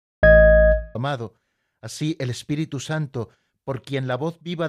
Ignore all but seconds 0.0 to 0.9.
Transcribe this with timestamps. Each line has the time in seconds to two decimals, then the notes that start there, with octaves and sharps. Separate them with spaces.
0.23 A1 D#5 G#6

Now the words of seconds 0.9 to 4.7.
amado. Así el Espíritu Santo, por quien la voz viva